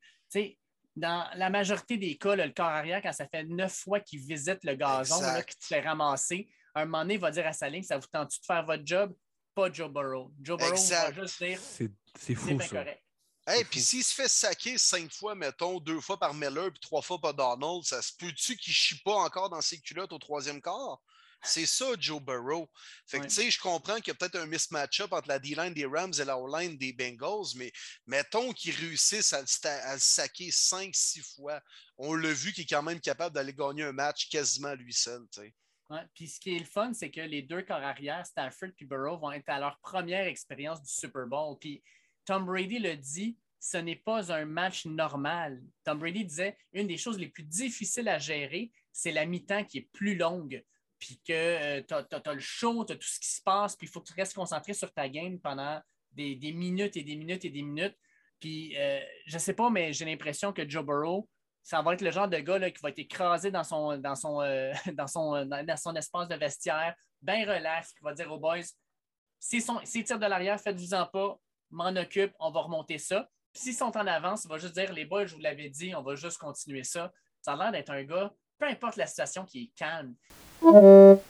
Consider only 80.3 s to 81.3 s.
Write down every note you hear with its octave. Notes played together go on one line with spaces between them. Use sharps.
E4
G#3
G3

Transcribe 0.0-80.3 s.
Tu sais, dans la majorité des cas, là, le corps arrière, quand ça fait neuf fois qu'il visite le gazon, là, qu'il se fait ramasser, un moment donné, il va dire à sa ligne, ça vous tente de faire votre job? Pas Joe Burrow. Joe Burrow Exact. va juste dire, C'est c'est c'est fou, bien ça. correct. Hey, C'est puis s'il se fait saquer cinq fois, mettons, deux fois par Miller puis trois fois par Donald, ça se peut-tu qu'il chie pas encore dans ses culottes au troisième quart? C'est ça, Joe Burrow. Fait que, Ouais. tu sais, je comprends qu'il y a peut-être un mismatch-up entre la D-line des Rams et la O-line des Bengals, mais mettons qu'ils réussissent à à le saquer cinq, six fois. On l'a vu qu'il est quand même capable d'aller gagner un match quasiment lui seul, tu sais. Ouais. Puis ce qui est le fun, c'est que les deux corps arrière, Stafford et Burrow, vont être à leur première expérience du Super Bowl. Puis Tom Brady le dit, ce n'est pas un match normal. Tom Brady disait, une des choses les plus difficiles à gérer, c'est la mi-temps qui est plus longue. Puis que tu as, le show, tu as tout ce qui se passe, puis il faut que tu restes concentré sur ta game pendant des, des minutes et des minutes et des minutes. Puis euh, je sais pas, mais j'ai l'impression que Joe Burrow, ça va être le genre de gars là, qui va être écrasé dans son, dans son, euh, dans son, euh, dans son espace de vestiaire, bien relax, qui va dire aux boys s'ils tirent de l'arrière, faites-vous-en pas, m'en occupe, on va remonter ça. Puis s'ils sont en avance, il va juste dire les boys, je vous l'avais dit, on va juste continuer ça. Ça a l'air d'être un gars, peu importe la situation, qui est calme.